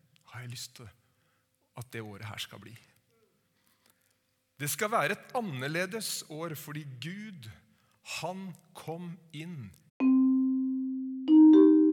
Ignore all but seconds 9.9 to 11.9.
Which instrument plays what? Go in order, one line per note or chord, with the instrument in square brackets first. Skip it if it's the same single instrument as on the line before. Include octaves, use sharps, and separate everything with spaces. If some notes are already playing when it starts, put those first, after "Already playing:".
[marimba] C4
D#4
G4